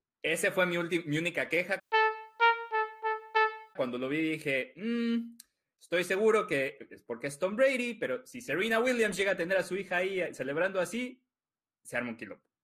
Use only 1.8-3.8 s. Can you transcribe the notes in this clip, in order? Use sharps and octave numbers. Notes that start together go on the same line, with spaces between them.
A4
A#4
A4
A4
A4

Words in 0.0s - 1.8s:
esa fue mi, mi única queja.